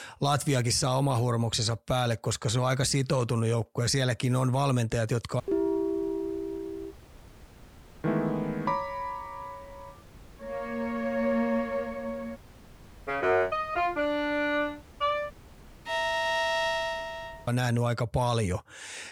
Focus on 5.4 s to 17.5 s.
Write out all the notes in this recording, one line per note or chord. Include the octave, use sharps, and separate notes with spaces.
E4 G4
D#3 E3 G#3 A3 B3 E4
C#5 A#5 B5 D6
A#3 C#5
C#3
F#2
D#5
F4
D4
D5
E5 A#5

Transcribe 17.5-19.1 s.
on nähnyt aika paljon.